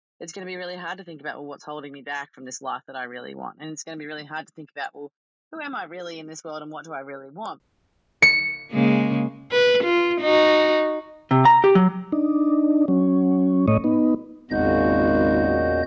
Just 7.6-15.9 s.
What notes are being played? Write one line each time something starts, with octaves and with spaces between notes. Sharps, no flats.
C#7
C#3 G#3 A#3
B4
F4
D#4 F#4
C3
A#5
G4
F#3
D4 D#4
F#3 C#4
A2 A3 C#5 D#5
B3 D#4
G#1 E2 A#2 C#3 F#4 D#5 G6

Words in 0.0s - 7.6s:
It's going to be really hard to think about, well, what's holding me back from this life that I really want? And it's going to be really hard to think about, well, who am I really in this world and what do I really want?